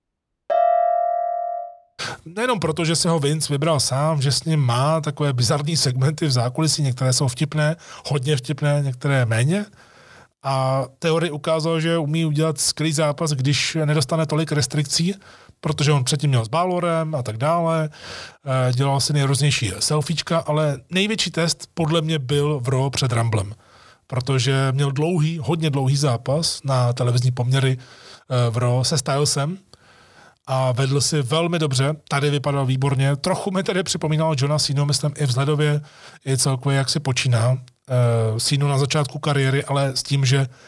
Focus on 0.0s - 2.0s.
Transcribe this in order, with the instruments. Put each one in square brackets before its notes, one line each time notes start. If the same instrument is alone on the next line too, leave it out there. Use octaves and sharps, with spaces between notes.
[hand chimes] D5 E5 F5